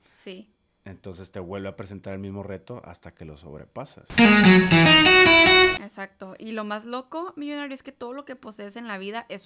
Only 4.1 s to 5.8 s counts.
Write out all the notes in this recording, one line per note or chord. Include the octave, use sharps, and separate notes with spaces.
A#3
G#3
F#3
E3
D#4
F#4
E4
F#4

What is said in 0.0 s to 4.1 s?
Sí, entonces te vuelve a presentar el mismo reto hasta que lo sobrepasas.